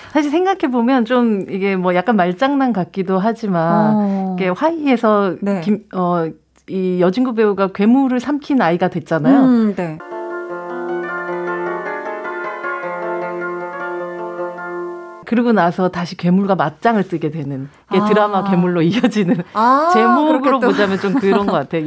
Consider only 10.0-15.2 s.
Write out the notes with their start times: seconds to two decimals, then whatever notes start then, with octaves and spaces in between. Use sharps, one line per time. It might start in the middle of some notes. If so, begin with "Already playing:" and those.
Already playing: D4 F4 B4 C#5 F5
10.11 A3
10.30 F4
10.49 F3
10.69 B3
10.88 F3 F#5
11.03 D5
11.08 F4
11.18 D5
11.28 F3 B4
11.47 F4 A4
11.66 G#3 F#4
11.85 D4 G#4
12.05 G#3 A4
12.24 F4 B4
12.44 G#3 B4
12.63 F4 C#5
12.83 F3
13.02 A3
13.22 F3
13.41 F4
13.60 F3
13.73 C#5
13.80 F4 D5
13.99 F3
14.18 A3
14.38 F3
14.57 F4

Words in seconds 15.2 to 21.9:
그러고 나서 다시 괴물과 맞짱을 뜨게 되는 게 아. 드라마 괴물로 이어지는 아, 제목으로 보자면 좀 그런 것 같아요.